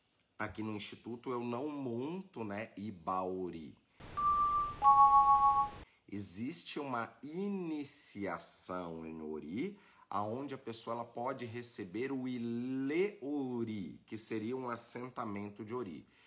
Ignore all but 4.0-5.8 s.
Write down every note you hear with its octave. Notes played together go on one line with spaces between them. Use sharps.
D6
G#5 C#6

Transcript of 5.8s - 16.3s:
existe uma iniciação em Ori, aonde a pessoa ela pode receber o Ile-Ori, que seria um assentamento de Ori.